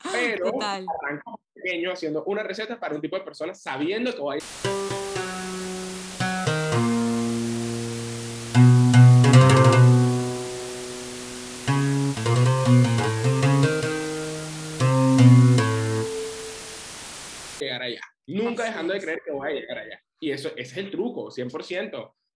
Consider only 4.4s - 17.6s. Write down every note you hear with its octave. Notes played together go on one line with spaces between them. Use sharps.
G3
G3
F#3
F#3
D#3
A#2
B2
B2
C#3
C3
G2
G#2
A2
A#2
B2
C#3
A2
A#2
B2
C3
B2
A#2
G#2
A2
C3
C#3
D#3
D#3
C3
B2
A2